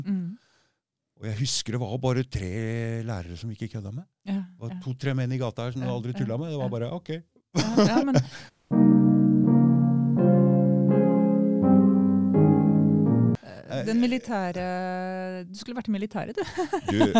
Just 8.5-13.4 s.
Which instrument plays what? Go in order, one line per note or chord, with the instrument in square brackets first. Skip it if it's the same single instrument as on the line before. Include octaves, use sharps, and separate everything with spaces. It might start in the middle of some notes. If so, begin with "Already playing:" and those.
[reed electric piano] C#3 G3 A#3 D#4
C#3 F3 A#3
C#3 G3 C#4 F4 C5
F3 G#3 C#4 G#4 C5
G2 G3 C4
G2 D#3 G#3 C#4 G#4
A#2 F3 A#3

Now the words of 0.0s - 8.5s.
Mm. Og jeg husker det var bare tre lærere som ikke kødda med. Ja, Det var ja. to-tre menn i gata her som Ja, aldri tulla med. Det var bare ok. Ja, men